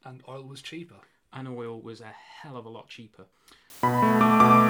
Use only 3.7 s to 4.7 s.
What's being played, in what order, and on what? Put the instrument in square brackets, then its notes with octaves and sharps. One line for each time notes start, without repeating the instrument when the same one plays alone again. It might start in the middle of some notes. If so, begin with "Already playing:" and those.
[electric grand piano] B2 B5
A3
A3 D6
B2 D6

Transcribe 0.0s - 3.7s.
And oil was cheaper. and oil was a hell of a lot cheaper.